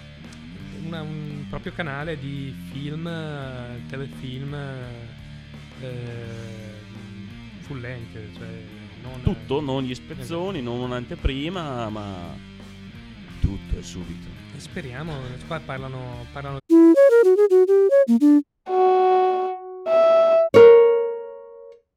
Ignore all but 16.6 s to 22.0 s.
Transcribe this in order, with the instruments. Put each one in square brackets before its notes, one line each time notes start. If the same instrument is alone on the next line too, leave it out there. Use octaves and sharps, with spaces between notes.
[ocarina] E4
C#5
A#4
F#4
G#4
F#4
G4
C#5
A#3
D4
[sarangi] F#4
E5
[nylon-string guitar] A#4 C#5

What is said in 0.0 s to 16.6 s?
una- un proprio canale di film, eh, telefilm eh, full length, cioè non Tutto, non gli spezzoni, non un'anteprima, ma tutto e subito. E speriamo, qua parlano, parlano